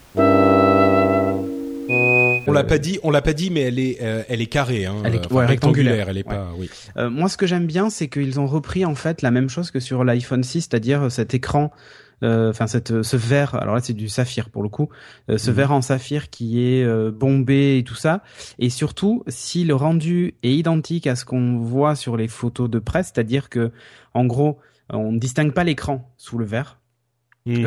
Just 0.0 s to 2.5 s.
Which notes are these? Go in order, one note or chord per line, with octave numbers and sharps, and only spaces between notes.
G2 C#4 E4 A#4 E5
B2 D#7